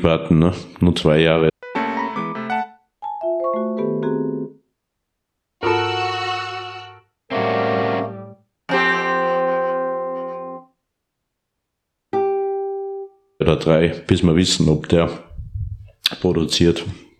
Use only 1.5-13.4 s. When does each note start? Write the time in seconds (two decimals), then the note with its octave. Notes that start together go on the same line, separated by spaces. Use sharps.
1.63 B4
1.75 C2 A3 A#3 C#4 G4 A5
1.97 A#5 B5
2.16 E3 G#3 B3 D6
2.35 C3 A3
2.50 F#5 A5
3.02 G#5 A5
3.21 F4 E5
3.40 C5 C#6
3.54 A3 F#4
3.77 D#3 B3 G4 A4 B4
4.03 C4 F#4 G#4 A#5
5.63 G#2 F4 F#4 A4 A#4 B5 E6 F#6
7.31 A2 G3 A3 A#3 C4 C#4 F#4 A#4
8.69 F2 C4 G4
12.13 G4